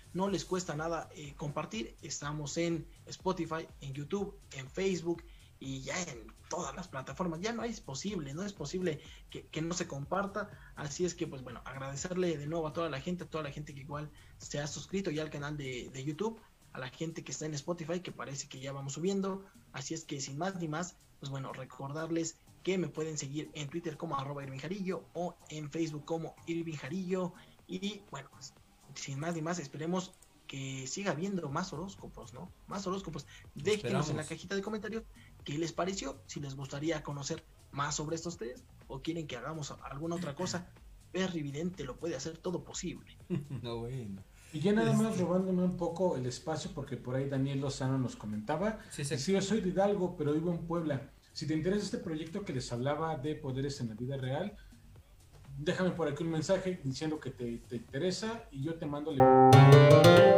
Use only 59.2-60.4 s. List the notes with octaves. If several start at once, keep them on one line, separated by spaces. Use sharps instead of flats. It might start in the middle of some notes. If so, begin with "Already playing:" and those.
Already playing: C3
C#3
D3
D#3
F3
G3